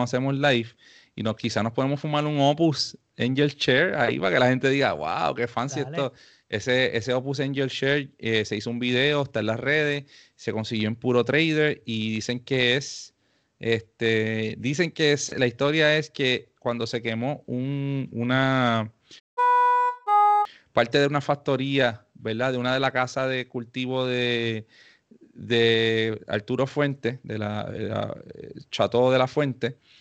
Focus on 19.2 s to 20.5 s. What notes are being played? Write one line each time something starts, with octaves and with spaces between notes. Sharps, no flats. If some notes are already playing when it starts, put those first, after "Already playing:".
B4
G#4